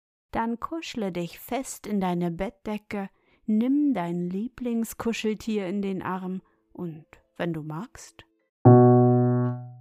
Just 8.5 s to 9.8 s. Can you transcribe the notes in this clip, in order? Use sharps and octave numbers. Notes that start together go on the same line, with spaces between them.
B2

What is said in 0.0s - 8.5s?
Dann kuschle dich fest in deine Bettdecke, nimm dein Lieblingskuscheltier in den Arm und, wenn du magst,